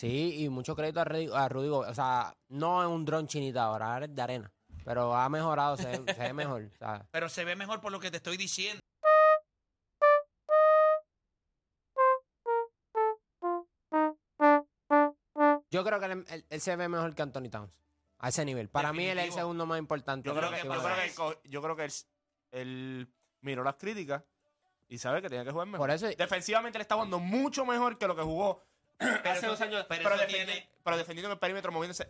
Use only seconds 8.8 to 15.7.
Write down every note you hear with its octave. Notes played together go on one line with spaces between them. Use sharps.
D#5
D5
D#5
C5
A#4
A4
F4
D#4
D4
D4
D4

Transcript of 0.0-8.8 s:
Sí, y mucho crédito a, Rudy- a Rudy. O sea, no es un dron chinita ahora, ahora es de arena. Pero ha mejorado, se, ve- se ve mejor. O sea, Pero se ve mejor por lo que te estoy diciendo.